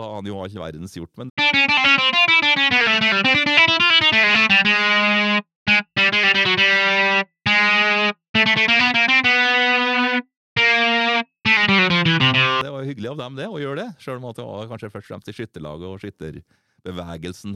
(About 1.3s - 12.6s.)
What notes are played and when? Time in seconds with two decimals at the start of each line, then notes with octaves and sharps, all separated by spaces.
1.39 D4
1.54 C#4
1.69 D4
1.77 C4
1.84 C#4
1.98 C4
2.13 F4
2.28 E4
2.43 D4
2.57 C#4
2.72 B3
2.81 A#3
2.88 A3
3.02 A3
3.12 G3
3.25 C4
3.34 D4
3.46 D4
3.57 E4
3.68 E4
3.80 F4
3.90 E4
4.01 D#4
4.13 A3
4.24 G#3
4.35 A3
4.50 G3
4.65 G#3
5.68 G#3
5.97 G3
6.13 G#3
6.24 G3
6.35 G3
6.46 F#3
6.58 G3
7.47 G#3
8.35 A3
8.46 A3
8.57 A3
8.68 A#3
8.79 B3
8.94 A#3
9.08 C4
9.24 B3
10.57 A#3
11.46 A3
11.57 G#3
11.69 G3
11.79 F#3
11.90 F3
12.06 E3
12.20 C3
12.34 C3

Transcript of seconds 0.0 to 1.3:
da har han jo all verdens gjort, men